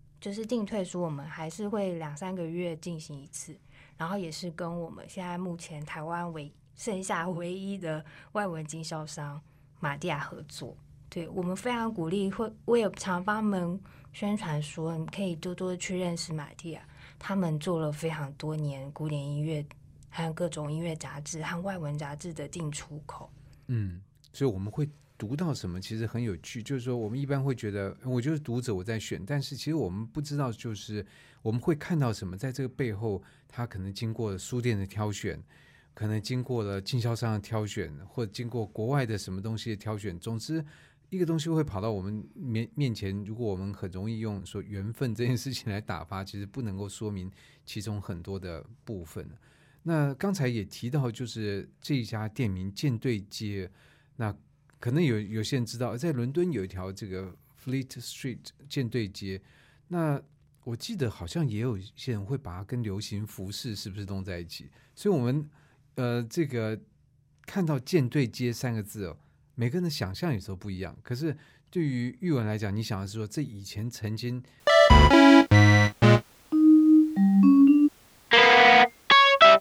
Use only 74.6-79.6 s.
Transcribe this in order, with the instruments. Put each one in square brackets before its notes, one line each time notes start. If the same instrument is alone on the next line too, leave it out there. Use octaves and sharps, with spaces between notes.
[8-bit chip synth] D5 E5
G1 D2 B5
C#4 E4
G#2 B6
A#2 G#3
[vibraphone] D#4
G3
C#4
D4
[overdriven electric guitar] A#3 B3
C#5
G3 E5